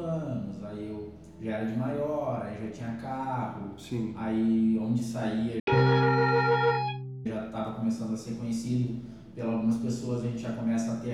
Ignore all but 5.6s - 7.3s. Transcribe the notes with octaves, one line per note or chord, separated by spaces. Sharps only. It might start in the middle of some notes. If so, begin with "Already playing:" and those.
C3 G4 A#4 G#5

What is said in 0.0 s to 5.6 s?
anos, aí eu já era de maior, aí já tinha carro, Sim. aí onde saía